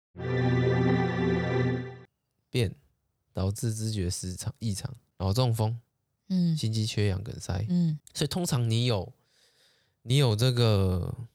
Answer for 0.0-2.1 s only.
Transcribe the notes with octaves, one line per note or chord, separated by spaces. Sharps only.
F2 B2 G4 A6 B6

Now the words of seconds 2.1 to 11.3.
变导致知觉失常异常，脑中风。嗯，心肌缺氧、梗塞。嗯，所以通常你有你有这个